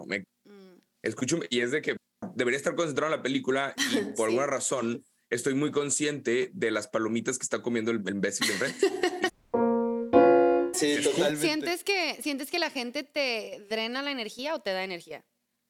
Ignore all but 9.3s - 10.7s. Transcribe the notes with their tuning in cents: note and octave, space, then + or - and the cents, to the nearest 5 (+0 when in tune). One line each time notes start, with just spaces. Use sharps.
A#3 +0 C5 +15
C#4 +0 F4 +0 B4 +10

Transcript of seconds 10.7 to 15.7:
sí, totalmente. ¿Sientes que, ¿Sientes que la gente te drena la energía o te da energía?